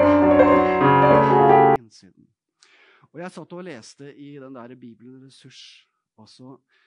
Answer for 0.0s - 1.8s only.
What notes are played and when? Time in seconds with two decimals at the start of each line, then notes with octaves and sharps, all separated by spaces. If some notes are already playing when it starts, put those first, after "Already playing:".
Already playing: F#2 D4 C5 D5
0.22 F#3 D5
0.31 C#5
0.39 C5
0.48 F#3 B4 C#5
0.81 C#3
1.02 D5
1.10 A3 B4 C#5
1.29 F#4 G#4
1.39 F4
1.49 G4 A4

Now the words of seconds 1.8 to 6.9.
innsiden. Og Jeg satt og leste i den der Bibelen Ressurs, og så